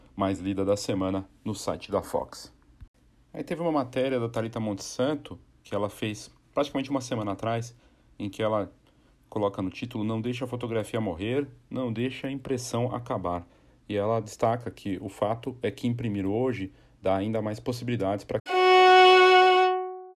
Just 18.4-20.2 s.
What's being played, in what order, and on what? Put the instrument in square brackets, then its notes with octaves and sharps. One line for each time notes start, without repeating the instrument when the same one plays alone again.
[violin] F#4 F#5